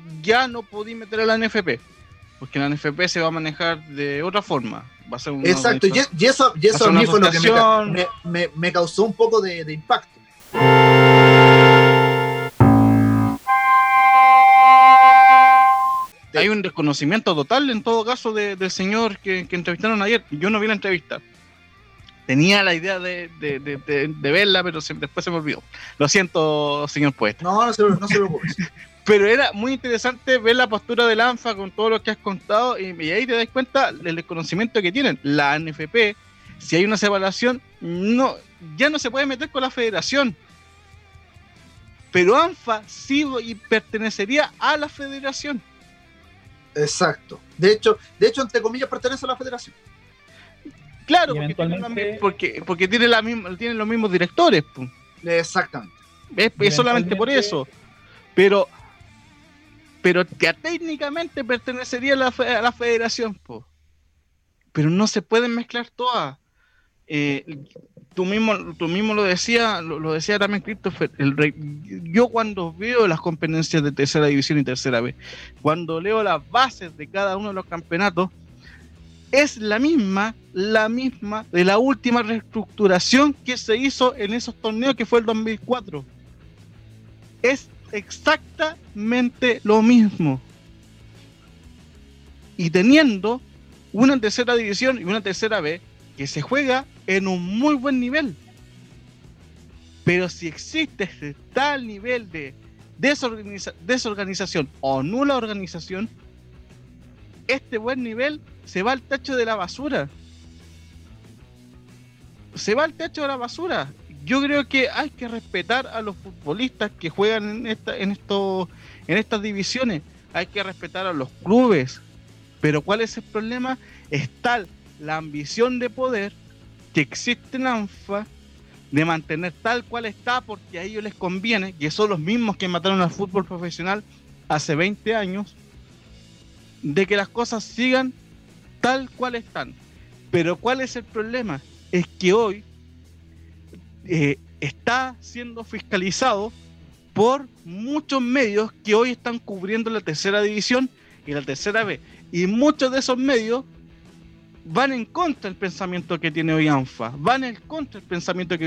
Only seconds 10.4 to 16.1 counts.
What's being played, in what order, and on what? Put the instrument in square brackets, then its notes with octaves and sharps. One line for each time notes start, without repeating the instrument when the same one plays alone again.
[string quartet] C3 A4 A#4 F5 A5
[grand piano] A1
[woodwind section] G5 C6